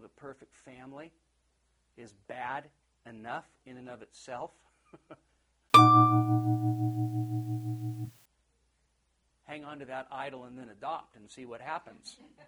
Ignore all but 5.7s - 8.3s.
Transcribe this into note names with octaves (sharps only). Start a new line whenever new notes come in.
A#2 D#4 F#5 D6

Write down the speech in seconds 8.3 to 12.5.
Hang on to that idol and then adopt and see what happens.